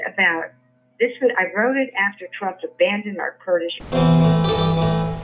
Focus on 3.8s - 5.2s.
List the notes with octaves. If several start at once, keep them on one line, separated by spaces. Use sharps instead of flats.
E2 C3 E3 C5
A2 E3
G4
G2 E3 A4
G4
A2 E3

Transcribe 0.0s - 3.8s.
about this. Was, I wrote it after Trump abandoned our Kurdish